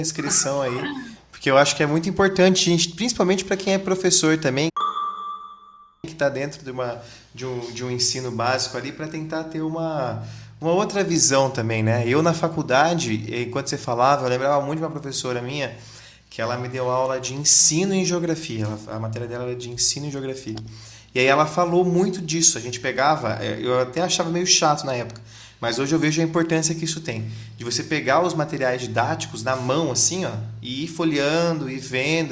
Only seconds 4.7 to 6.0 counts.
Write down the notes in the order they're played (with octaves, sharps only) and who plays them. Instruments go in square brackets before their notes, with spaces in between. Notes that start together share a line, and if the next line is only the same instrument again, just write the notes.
[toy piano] D6 D#6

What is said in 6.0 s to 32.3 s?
que está dentro de, uma, de, um, de um ensino básico ali, para tentar ter uma, uma outra visão também, né? Eu na faculdade, enquanto você falava, eu lembrava muito de uma professora minha que ela me deu aula de ensino em geografia. A matéria dela era de ensino em geografia. E aí ela falou muito disso. A gente pegava, é, eu até achava meio chato na época, mas hoje eu vejo a importância que isso tem. De você pegar os materiais didáticos na mão, assim, ó, e ir folheando e vendo.